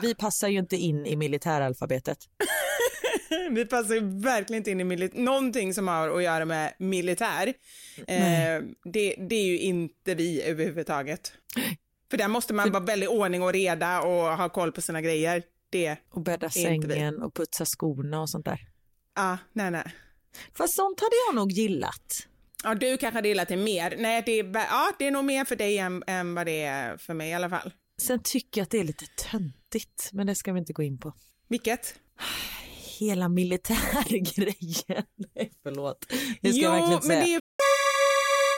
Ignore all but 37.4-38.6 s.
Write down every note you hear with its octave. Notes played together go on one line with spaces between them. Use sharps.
C#5 D6 B6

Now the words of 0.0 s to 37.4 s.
vi passar ju inte in i militäralfabetet. Vi passar ju verkligen inte in i milit- någonting som har att göra med militär. Eh, det, det är ju inte vi överhuvudtaget. För där måste man vara väldigt ordning och reda och ha koll på sina grejer. Det, Och bädda vi. sängen och putsa skorna och sånt där. ja, nej, nej. Fast sånt hade jag nog gillat. Ja, du kanske hade gillat det mer. Nej, det är, ja, det är nog mer för dig än, än vad det är för mig i alla fall. Sen tycker jag att det är lite töntigt, men det ska vi inte gå in på. Vilket? Hela militärgrejen. Nej, förlåt. Det ska Jo, jag verkligen inte men säga.